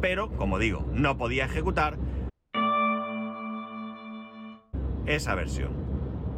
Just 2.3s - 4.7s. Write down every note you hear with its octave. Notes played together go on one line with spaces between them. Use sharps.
A2 D5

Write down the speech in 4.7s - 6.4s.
esa versión.